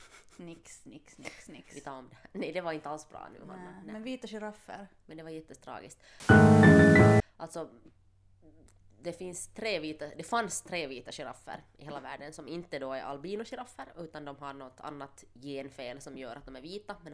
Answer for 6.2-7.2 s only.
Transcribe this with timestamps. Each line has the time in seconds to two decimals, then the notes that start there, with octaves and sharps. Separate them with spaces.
6.29 G#2 D#3 A3 F#6
6.63 F#2 E3 G#3 A6
6.79 A6
6.95 A2 E3 G#3 B6